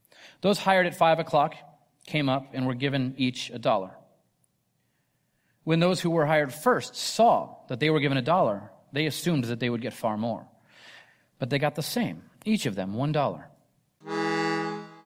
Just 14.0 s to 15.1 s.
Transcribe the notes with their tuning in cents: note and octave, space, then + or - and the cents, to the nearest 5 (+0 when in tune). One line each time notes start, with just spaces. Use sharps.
E3 -15 G#3 +0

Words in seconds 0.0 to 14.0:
Those hired at five o'clock came up and were given each a dollar. When those who were hired first saw that they were given a dollar, they assumed that they would get far more. But they got the same, each of them one dollar.